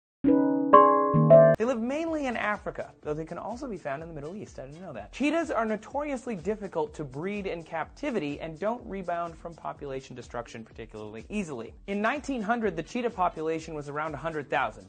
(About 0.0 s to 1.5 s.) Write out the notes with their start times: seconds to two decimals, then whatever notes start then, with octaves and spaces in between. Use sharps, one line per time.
0.24 C#4 D#4 B4
0.73 G#4 D5 C6 C#6
1.14 D#3 A#3
1.30 C5 D5 E5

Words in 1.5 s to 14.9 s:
They live mainly in Africa, though they can also be found in the Middle East. I didn't know that. Cheetahs are notoriously difficult to breed in captivity and don't rebound from population destruction particularly easily. In 1900, the cheetah population was around 100,000.